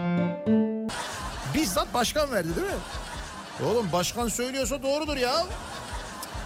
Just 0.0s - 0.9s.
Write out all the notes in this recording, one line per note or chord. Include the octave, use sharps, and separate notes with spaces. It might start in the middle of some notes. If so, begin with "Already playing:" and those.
Already playing: F3
D4
A3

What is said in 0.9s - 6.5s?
Bizzat başkan verdi değil mi? Oğlum başkan söylüyorsa doğrudur ya.